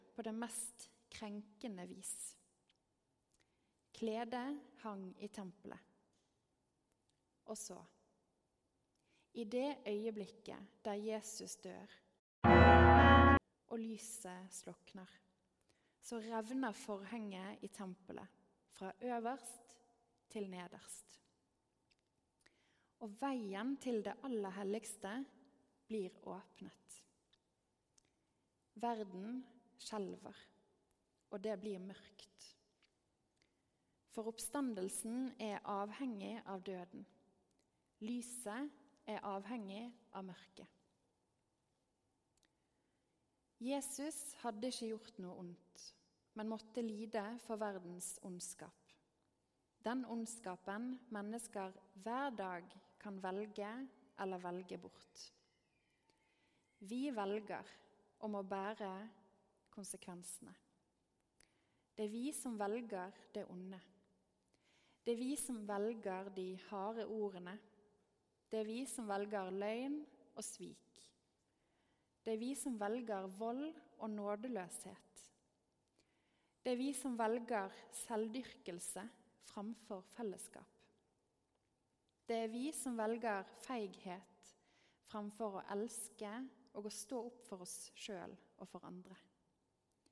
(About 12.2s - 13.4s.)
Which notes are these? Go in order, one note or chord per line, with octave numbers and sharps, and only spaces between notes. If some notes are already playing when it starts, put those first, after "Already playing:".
A#1 E2 A#2 B4 E5
C#4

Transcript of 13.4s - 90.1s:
og lyset slukner, så revner forhenget i tempelet fra øverst til nederst. Og veien til det aller helligste blir åpnet. Verden skjelver, og det blir mørkt. For oppstandelsen er avhengig av døden. Lyset er avhengig av mørket. Jesus hadde ikke gjort noe ondt, men måtte lide for verdens ondskap. Den ondskapen mennesker hver dag kan velge eller velge bort. Vi velger om å bære konsekvensene. Det er vi som velger det onde. Det er vi som velger de harde ordene. Det er vi som velger løgn og svik. Det er vi som velger vold og nådeløshet. Det er vi som velger selvdyrkelse framfor fellesskap. Det er vi som velger feighet framfor å elske og å stå opp for oss sjøl og for andre.